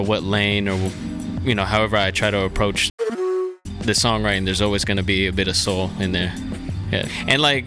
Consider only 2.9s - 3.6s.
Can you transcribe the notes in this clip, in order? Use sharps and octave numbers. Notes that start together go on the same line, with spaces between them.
A#4
A4
A#3
F#4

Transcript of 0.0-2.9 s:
what lane or you know however I try to approach